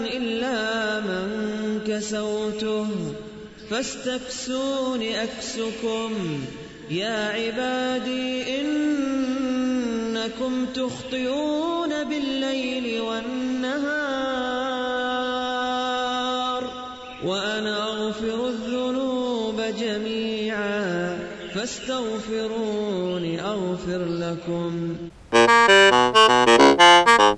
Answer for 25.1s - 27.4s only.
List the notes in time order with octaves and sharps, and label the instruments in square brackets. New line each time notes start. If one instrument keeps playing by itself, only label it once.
[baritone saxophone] A#2
A#3
G3
B2
A3
B2
A#2
C#2
F3
A#3
G#2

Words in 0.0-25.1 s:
الا من كسوته. فاستكسون اكسكم يا عبادي انكم تخطئون بالليل والنهار. فاستغفروني اغفر لكم.